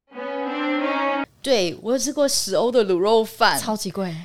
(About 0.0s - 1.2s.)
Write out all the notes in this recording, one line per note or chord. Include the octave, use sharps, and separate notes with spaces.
B3 C#4
C4 D4
C#4 D#4